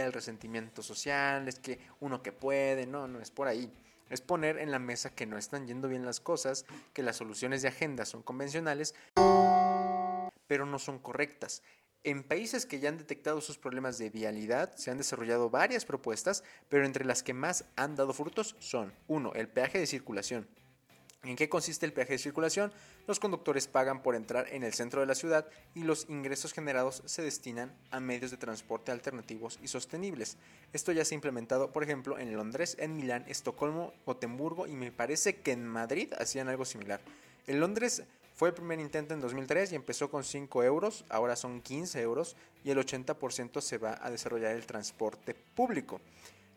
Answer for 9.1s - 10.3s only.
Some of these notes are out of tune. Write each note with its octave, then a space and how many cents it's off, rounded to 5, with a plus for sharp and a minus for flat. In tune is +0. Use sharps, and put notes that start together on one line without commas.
G3 -30 F#4 -25 A5 +45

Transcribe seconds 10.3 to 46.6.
pero no son correctas. En países que ya han detectado sus problemas de vialidad, se han desarrollado varias propuestas, pero entre las que más han dado frutos son 1. El peaje de circulación, ¿En qué consiste el peaje de circulación? Los conductores pagan por entrar en el centro de la ciudad y los ingresos generados se destinan a medios de transporte alternativos y sostenibles. Esto ya se ha implementado, por ejemplo, en Londres, en Milán, Estocolmo, Gotemburgo y me parece que en Madrid hacían algo similar. En Londres fue el primer intento en 2003 y empezó con 5 euros, ahora son 15 euros y el 80% se va a desarrollar el transporte público.